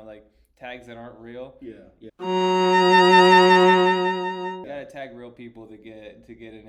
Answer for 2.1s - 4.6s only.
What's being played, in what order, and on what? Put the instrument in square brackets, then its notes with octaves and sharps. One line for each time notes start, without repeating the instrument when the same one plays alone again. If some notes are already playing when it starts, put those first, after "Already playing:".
[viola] F#3 A#5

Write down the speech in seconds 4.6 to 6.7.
Yeah. gotta tag real people to get to get an